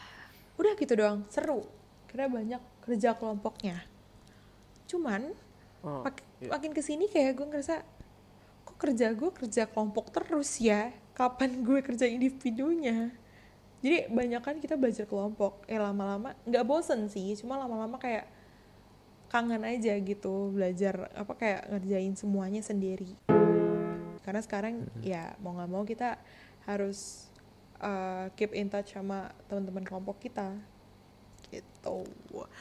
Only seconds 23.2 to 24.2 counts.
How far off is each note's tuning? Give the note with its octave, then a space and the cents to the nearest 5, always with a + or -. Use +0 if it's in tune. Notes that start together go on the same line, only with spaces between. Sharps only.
F3 -40 G#3 +0 A4 -40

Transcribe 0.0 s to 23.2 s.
udah gitu doang seru. Karena banyak kerja kelompoknya. Cuman Oh, mak- iya. makin ke sini kayak gue ngerasa kok kerja gue kerja kelompok terus ya? Kapan gue kerja individunya jadi banyak kan kita belajar kelompok. Eh lama-lama nggak bosen sih cuma lama-lama kayak kangen aja gitu belajar apa kayak ngerjain semuanya sendiri.